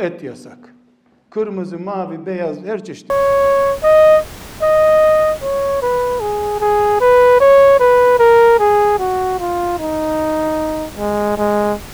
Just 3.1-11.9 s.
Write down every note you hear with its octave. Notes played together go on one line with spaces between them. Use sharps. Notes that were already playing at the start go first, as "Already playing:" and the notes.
Already playing: C#5
D#5
D#5
C#5
B4
G#4
G#4
B4
C#5
B4
A#4
G#4
F#4
F4
D#4
G#3
G#3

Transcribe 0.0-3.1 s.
et yasak. Kırmızı, mavi, beyaz her çeşit